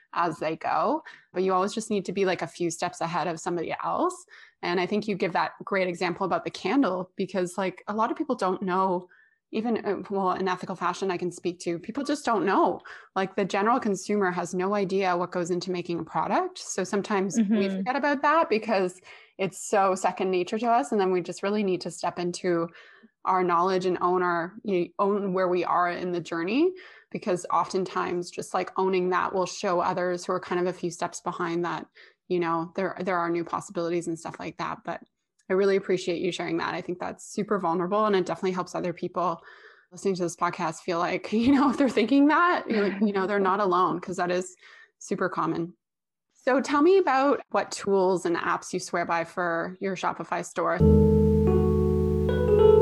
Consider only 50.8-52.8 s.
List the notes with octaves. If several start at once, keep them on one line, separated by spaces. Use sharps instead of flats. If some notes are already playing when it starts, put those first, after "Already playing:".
Already playing: E2 D#3 G#3 A4
F#4
B4
G#4
A4